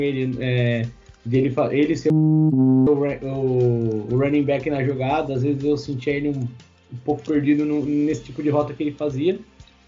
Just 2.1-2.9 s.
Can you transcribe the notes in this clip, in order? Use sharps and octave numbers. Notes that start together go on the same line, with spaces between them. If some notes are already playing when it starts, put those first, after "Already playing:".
Already playing: D#3
C3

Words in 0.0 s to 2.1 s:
ele. É, dele ele ser